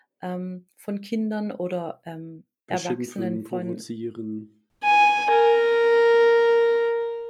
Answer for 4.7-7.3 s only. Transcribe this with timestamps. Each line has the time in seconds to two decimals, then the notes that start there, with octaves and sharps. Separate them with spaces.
4.84 G#5
5.31 A#4